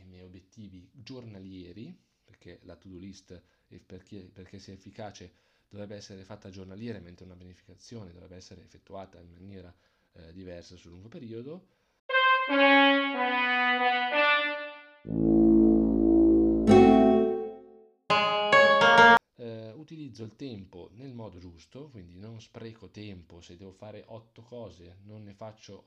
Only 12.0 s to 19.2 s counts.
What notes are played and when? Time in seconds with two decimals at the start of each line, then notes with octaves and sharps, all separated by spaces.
12.10 C5
12.49 C#4
13.15 B3
13.80 B3
14.11 D4
15.07 A1
16.67 A3 C4 F#4
18.10 G#3
18.52 C#5
18.81 A#3
18.98 A#3